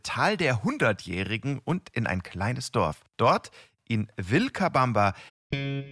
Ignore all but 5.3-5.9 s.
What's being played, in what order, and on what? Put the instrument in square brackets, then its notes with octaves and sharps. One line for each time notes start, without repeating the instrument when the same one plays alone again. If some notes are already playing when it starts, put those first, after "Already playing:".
[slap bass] C#3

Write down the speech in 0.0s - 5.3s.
Tal der Hundertjährigen und in ein kleines Dorf. Dort in Vilcabamba